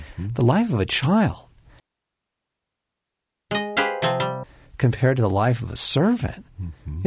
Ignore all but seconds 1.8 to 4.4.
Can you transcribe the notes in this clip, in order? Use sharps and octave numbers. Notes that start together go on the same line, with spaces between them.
G#3 D#5
G4 G#4 B4 C5 F5
C3 F3 C4
G3